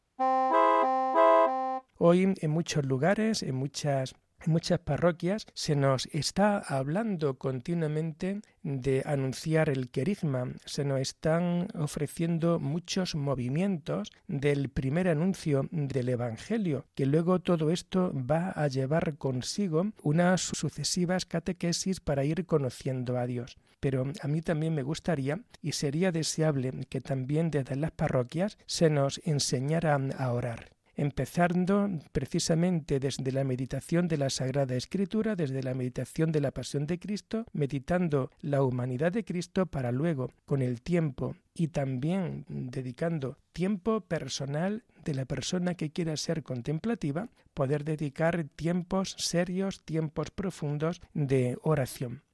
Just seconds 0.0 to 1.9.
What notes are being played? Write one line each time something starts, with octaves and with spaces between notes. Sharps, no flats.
C4
E4 G#4 C5 E5
C4
E4 G#4 C5 E5
C4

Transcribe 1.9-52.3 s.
Hoy en muchos lugares, en muchas en muchas parroquias se nos está hablando continuamente de anunciar el querigma, se nos están ofreciendo muchos movimientos del primer anuncio del Evangelio, que luego todo esto va a llevar consigo unas sucesivas catequesis para ir conociendo a Dios. Pero a mí también me gustaría y sería deseable que también desde las parroquias se nos enseñara a orar empezando precisamente desde la meditación de la Sagrada Escritura, desde la meditación de la Pasión de Cristo, meditando la humanidad de Cristo para luego, con el tiempo y también dedicando tiempo personal de la persona que quiera ser contemplativa, poder dedicar tiempos serios, tiempos profundos de oración.